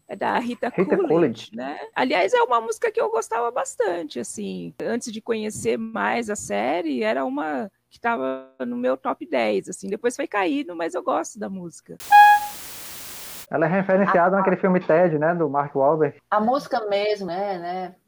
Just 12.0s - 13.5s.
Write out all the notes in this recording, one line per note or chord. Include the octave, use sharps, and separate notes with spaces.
G#5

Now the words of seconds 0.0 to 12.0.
É da Rita, Rita Coolidge, Coolidge. né? Aliás, é uma música que eu gostava bastante, assim. Antes de conhecer mais a série, era uma que estava no meu top 10, assim. Depois foi caindo, mas eu gosto da música.